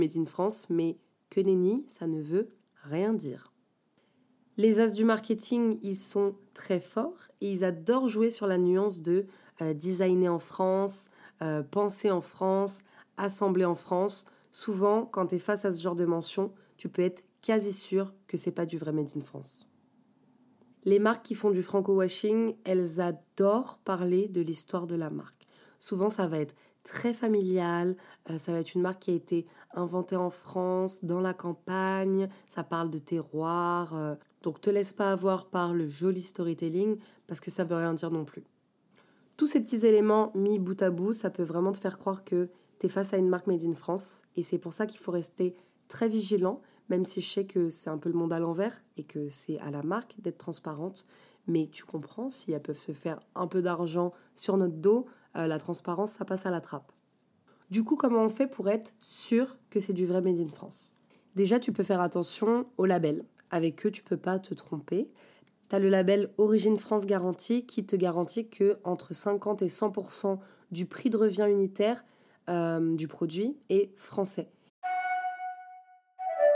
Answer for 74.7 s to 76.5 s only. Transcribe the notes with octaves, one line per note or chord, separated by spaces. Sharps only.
F#5
F#5
E5
D5